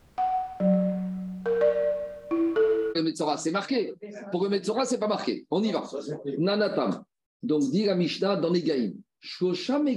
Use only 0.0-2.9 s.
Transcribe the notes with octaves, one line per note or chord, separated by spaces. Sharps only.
F#5
F#3
A#4
D5
E4
A4